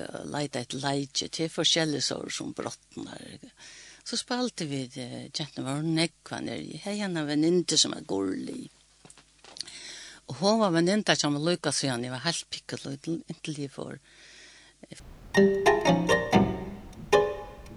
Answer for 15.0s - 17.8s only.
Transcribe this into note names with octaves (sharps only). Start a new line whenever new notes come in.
G3 A#5
E4 F4 G#4 G5 A5 A#5
F3 C#4 D#4
A#4 C5 D5 A#5
C2 F#2 A2 B3
G#4 B4 C5 D5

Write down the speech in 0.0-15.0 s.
leita et leitje, til forskjellige sår som brottnar. Så spalte vi det, kjentene var nekva nere, hei henne veninte som er gorlig. Og hon var veninte som var lukka søyan, jeg var helt pikket og inntil jeg får, jeg